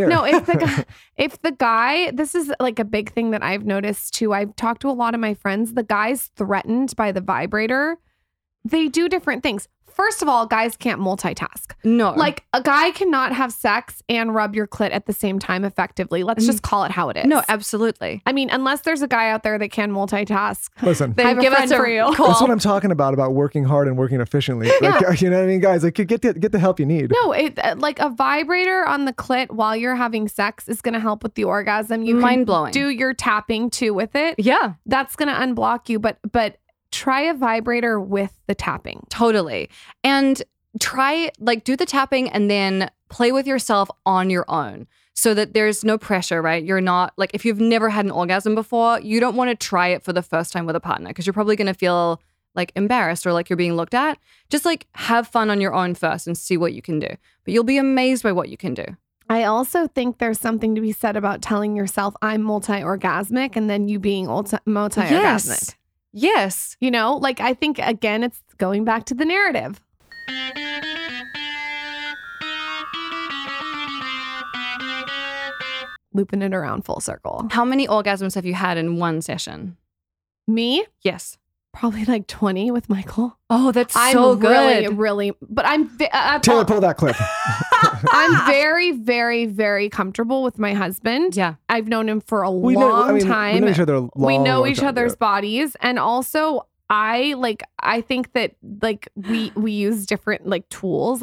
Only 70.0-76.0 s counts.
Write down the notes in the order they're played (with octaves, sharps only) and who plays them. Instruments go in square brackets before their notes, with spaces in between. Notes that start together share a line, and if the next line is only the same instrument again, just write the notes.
[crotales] A#6
[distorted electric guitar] C4 [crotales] A6
[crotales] A#6
[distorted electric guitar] D4
[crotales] G#6
A6
[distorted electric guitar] D#4 [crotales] G#6
[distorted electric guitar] E4
B3
D4
[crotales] G6
F#6
F6
[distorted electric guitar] D#4 [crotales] E6
[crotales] D#6
C#6
D6
[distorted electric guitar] E4 [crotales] D6
[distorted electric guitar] E4 [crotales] D6
[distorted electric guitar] C#4 [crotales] D#6
[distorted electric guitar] C#4 [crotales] E6
[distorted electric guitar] D#4
[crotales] E6
[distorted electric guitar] D4
[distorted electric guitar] C#4 [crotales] D6
[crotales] E6
[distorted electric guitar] C4 [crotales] D#6
[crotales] G6
F#6
[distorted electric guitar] B3 [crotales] F#6
[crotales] F#6
[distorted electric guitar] C4 [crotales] G6
[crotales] F#6
[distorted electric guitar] C#4 [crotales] F#6
[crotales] G6
A6
[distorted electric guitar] C4 [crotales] G6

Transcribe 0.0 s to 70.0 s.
here. No, if the guy, if the guy, this is like a big thing that I've noticed too. I've talked to a lot of my friends. The guys threatened by the vibrator, they do different things. First of all, guys can't multitask. No. Like a guy cannot have sex and rub your clit at the same time effectively. Let's just call it how it is. no, absolutely. I mean, unless there's a guy out there that can multitask. Listen, I have a give us a for you. call. that's what I'm talking about about working hard and working efficiently. Like, you know what I mean, guys? Like, get the, get the help you need. No, it uh, like a vibrator on the clit while you're having sex is going to help with the orgasm. You Mind-blowing. Do your tapping too with it. Yeah, That's going to unblock you, but but try a vibrator with the tapping. totally. And try like do the tapping and then play with yourself on your own so that there's no pressure, right? You're not like if you've never had an orgasm before, you don't want to try it for the first time with a partner because you're probably going to feel like embarrassed or like you're being looked at. Just like have fun on your own first and see what you can do. But you'll be amazed by what you can do. I also think there's something to be said about telling yourself I'm multi-orgasmic and then you being multi- multi-orgasmic. Yes. Yes. You know, like I think again it's going back to the narrative,